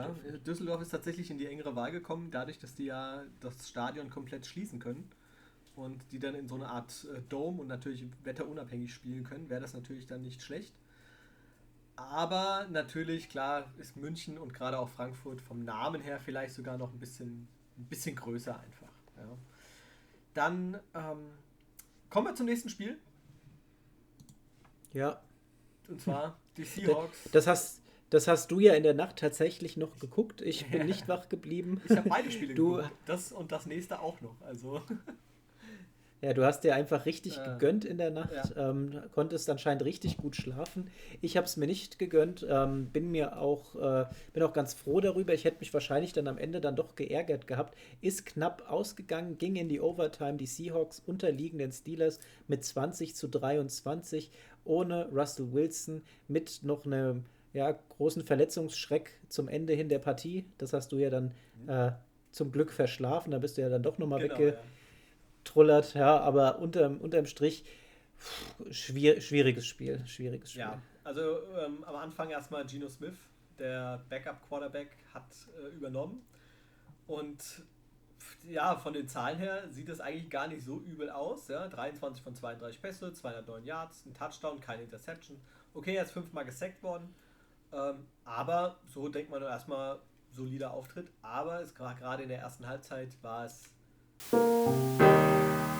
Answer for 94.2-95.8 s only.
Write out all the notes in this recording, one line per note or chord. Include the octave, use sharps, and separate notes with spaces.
A#3
C3
D#2 D#3 G3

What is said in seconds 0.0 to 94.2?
Ja, dürfen. Düsseldorf ist tatsächlich in die engere Wahl gekommen, dadurch, dass die ja das Stadion komplett schließen können und die dann in so eine Art äh, Dome und natürlich wetterunabhängig spielen können, wäre das natürlich dann nicht schlecht. Aber natürlich, klar, ist München und gerade auch Frankfurt vom Namen her vielleicht sogar noch ein bisschen, ein bisschen größer einfach. Ja. Dann ähm, kommen wir zum nächsten Spiel. Ja. Und zwar die Seahawks. Das hast, das hast du ja in der Nacht tatsächlich noch geguckt. Ich bin nicht wach geblieben. Ich habe beide Spiele du, geguckt. Das und das nächste auch noch. Also. Ja, du hast dir einfach richtig äh, gegönnt in der Nacht, ja. ähm, konntest anscheinend richtig gut schlafen. Ich habe es mir nicht gegönnt, ähm, bin mir auch, äh, bin auch ganz froh darüber. Ich hätte mich wahrscheinlich dann am Ende dann doch geärgert gehabt. Ist knapp ausgegangen, ging in die Overtime. Die Seahawks unterliegen den Steelers mit 20 zu 23 ohne Russell Wilson mit noch einem ja, großen Verletzungsschreck zum Ende hin der Partie. Das hast du ja dann mhm. äh, zum Glück verschlafen. Da bist du ja dann doch nochmal genau, wegge ja ja, aber unterm, unterm Strich schwier schwieriges Spiel, schwieriges Spiel. Ja, also ähm, am Anfang erstmal Geno Smith, der Backup-Quarterback, hat äh, übernommen und ja, von den Zahlen her sieht es eigentlich gar nicht so übel aus. Ja? 23 von 32 Pässe, 209 Yards, ein Touchdown, keine Interception. Okay, er ist fünfmal gesackt worden. Ähm, aber so denkt man erstmal solider Auftritt. Aber es gerade in der ersten Halbzeit war es